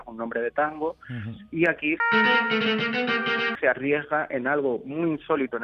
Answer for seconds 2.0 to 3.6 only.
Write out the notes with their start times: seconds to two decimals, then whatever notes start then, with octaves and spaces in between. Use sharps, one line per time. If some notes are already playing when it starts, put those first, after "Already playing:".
Already playing: A#4
2.13 A3
2.25 B3
2.31 A#3
2.51 A3
2.61 A#3
2.66 A3
2.80 A#3
2.94 B3
3.09 A#3 G4
3.27 A#3
3.39 A#3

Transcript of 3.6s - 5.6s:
se arriesga en algo muy insólito en